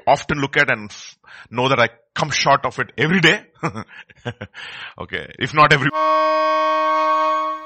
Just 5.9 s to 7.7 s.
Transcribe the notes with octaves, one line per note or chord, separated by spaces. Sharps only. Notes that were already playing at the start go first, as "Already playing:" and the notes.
D#4 C#6